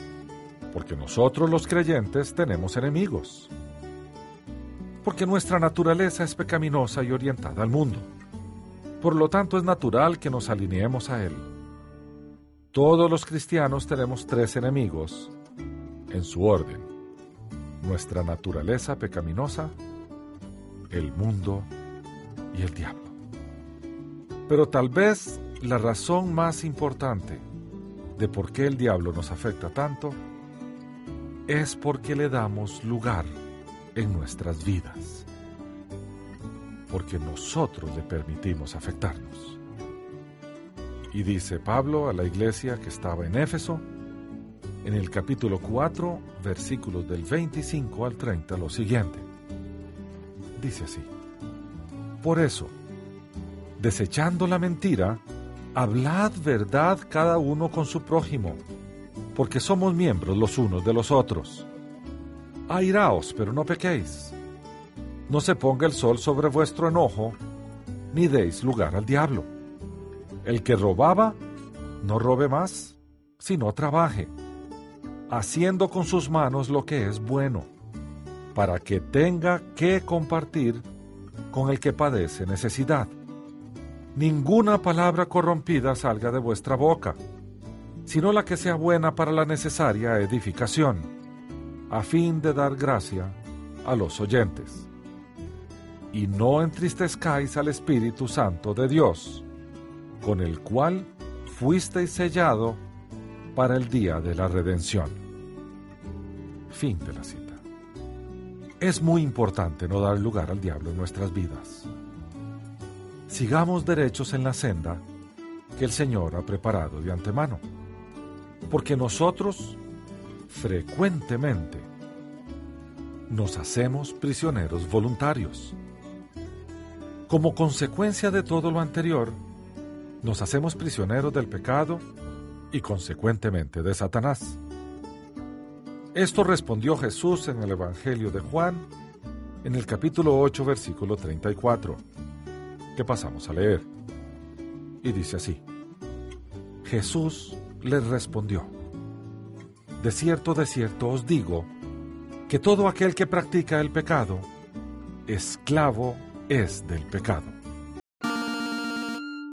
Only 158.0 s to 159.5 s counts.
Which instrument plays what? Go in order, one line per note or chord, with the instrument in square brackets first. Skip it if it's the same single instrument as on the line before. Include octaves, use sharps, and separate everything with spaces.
[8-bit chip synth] A#3 [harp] D4 [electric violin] F6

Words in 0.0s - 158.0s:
porque nosotros los creyentes tenemos enemigos porque nuestra naturaleza es pecaminosa y orientada al mundo. Por lo tanto, es natural que nos alineemos a Él. Todos los cristianos tenemos tres enemigos en su orden. Nuestra naturaleza pecaminosa, el mundo y el diablo. Pero tal vez la razón más importante de por qué el diablo nos afecta tanto es porque le damos lugar en nuestras vidas, porque nosotros le permitimos afectarnos. Y dice Pablo a la iglesia que estaba en Éfeso, en el capítulo 4, versículos del 25 al 30, lo siguiente. Dice así, por eso, desechando la mentira, hablad verdad cada uno con su prójimo, porque somos miembros los unos de los otros airaos, pero no pequéis. No se ponga el sol sobre vuestro enojo, ni deis lugar al diablo. El que robaba, no robe más, sino trabaje, haciendo con sus manos lo que es bueno, para que tenga que compartir con el que padece necesidad. Ninguna palabra corrompida salga de vuestra boca, sino la que sea buena para la necesaria edificación a fin de dar gracia a los oyentes. Y no entristezcáis al Espíritu Santo de Dios, con el cual fuisteis sellado para el día de la redención. Fin de la cita. Es muy importante no dar lugar al diablo en nuestras vidas. Sigamos derechos en la senda que el Señor ha preparado de antemano, porque nosotros frecuentemente nos hacemos prisioneros voluntarios. Como consecuencia de todo lo anterior, nos hacemos prisioneros del pecado y consecuentemente de Satanás. Esto respondió Jesús en el Evangelio de Juan, en el capítulo 8, versículo 34, que pasamos a leer. Y dice así, Jesús les respondió, de cierto, de cierto os digo, que todo aquel que practica el pecado, esclavo es del pecado.